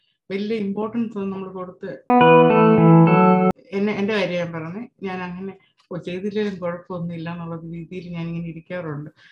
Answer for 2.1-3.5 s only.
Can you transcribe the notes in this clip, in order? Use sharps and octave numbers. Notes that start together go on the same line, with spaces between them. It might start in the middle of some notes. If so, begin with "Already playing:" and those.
Already playing: B3
E3 B4
A3 A4
E3
F#3 A4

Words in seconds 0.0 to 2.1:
വലിയ ഇമ്പോർട്ടൻസ് നമ്മൾ കൊടുത്ത്